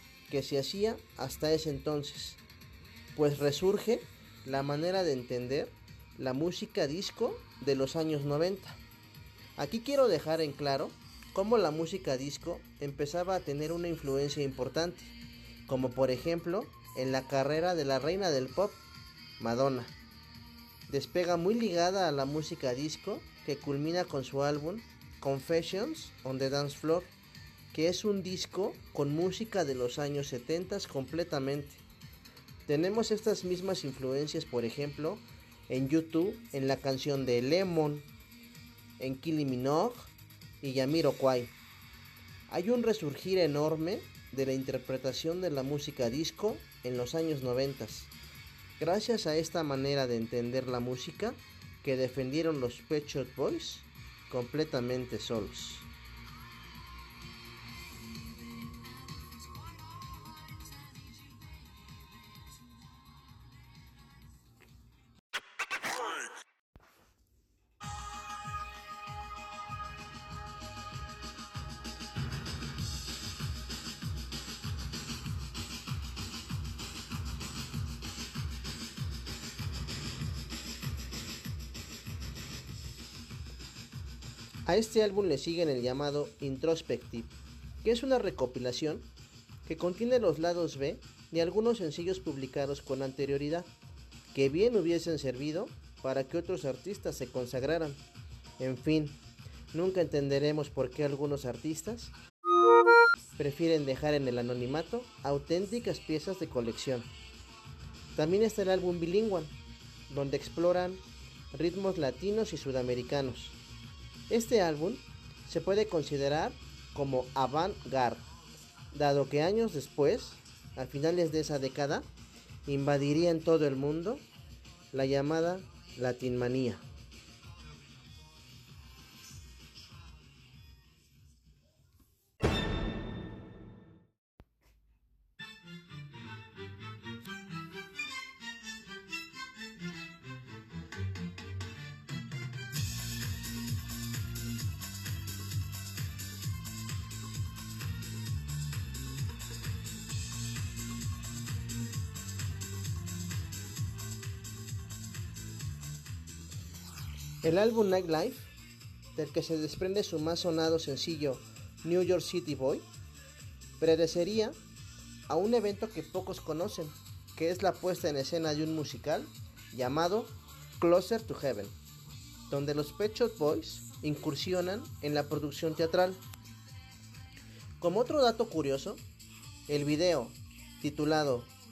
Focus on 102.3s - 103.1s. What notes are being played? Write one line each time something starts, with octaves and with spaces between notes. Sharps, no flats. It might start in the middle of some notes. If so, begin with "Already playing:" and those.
F4 D#6
A#4
A#4 F6